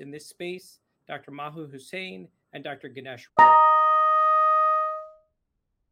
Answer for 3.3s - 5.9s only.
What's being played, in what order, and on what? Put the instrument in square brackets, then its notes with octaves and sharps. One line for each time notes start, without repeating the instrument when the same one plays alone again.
[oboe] D#5 [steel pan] A#5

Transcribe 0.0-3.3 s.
in this space, Dr. Maha Hussain and Dr. Ganesh